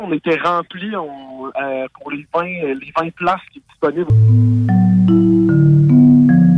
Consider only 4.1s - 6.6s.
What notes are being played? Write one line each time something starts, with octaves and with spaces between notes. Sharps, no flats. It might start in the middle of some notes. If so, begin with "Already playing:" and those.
Already playing: A2
B3
F#3
E4
D3
B3
F3